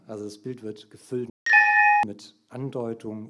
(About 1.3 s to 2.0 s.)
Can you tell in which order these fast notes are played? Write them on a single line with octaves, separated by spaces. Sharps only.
A#6 A6 G#5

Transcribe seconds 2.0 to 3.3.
mit Andeutung,